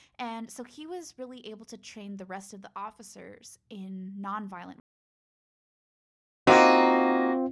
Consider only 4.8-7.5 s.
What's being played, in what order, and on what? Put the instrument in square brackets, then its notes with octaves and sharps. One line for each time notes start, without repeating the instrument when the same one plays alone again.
[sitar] A#3 F#4 [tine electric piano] C4 F4 [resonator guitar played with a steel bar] D#4